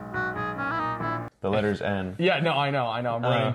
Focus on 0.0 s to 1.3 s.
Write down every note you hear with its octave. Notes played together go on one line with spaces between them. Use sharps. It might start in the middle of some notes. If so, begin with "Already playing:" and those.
Already playing: B1 G#3
B1 F#4
B1 G#4
A#2 C#4
E4
A#2 D#4
A#1 E4